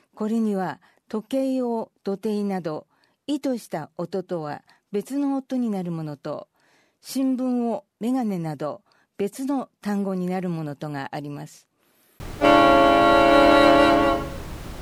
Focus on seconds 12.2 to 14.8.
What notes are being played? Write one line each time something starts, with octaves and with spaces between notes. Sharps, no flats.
A2 C#3 C#4 D4